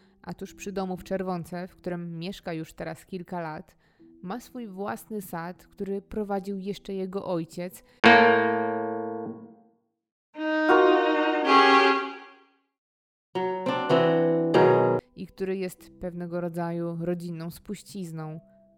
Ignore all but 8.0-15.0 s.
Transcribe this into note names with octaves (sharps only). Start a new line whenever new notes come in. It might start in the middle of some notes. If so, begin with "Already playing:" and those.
A2 A#3
D#4
F4 F#4 A#4
C#4 G4 G#4
F#3
C4 D4
E3 C4 F#4
B2 D#3 F#3 G#4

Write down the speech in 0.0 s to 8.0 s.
a tuż przy domu w Czerwonce, w którym mieszka już teraz kilka lat, ma swój własny sad, który prowadził jeszcze jego ojciec